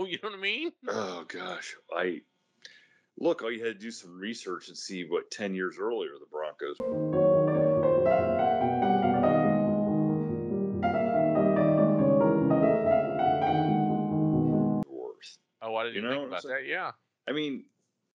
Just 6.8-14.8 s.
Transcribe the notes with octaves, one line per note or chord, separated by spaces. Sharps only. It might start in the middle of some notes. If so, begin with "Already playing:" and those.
Already playing: A#3 C5
D#3
F#3 C#5
D#3
D5
A#3 C#5
A#2
C5
F#3
E5
F5
A#2
A#3 F#5
B2 G5
G3 F#5
B2 F5
D5
D#3 D#5
G#3
G#3
D#3
A#3
A#2
G3
A#2
F5
A#3 E5
D#3 E5
G3 D#5
D#3 D5
G#3 D5
C#3 C#5
E3 A#4
C#3
D#5
A3 E5
D3 E5
F5
F3
F#5
D3
G5
D#3 F#5
G#3
G#3
D#3
B2
G#3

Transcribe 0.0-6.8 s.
You know what I mean? Oh gosh, I look. All you had to do some research and see what ten years earlier the Broncos